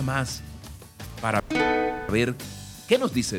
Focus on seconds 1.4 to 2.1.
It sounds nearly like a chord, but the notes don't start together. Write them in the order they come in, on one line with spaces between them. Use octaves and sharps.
D#4 B3 A4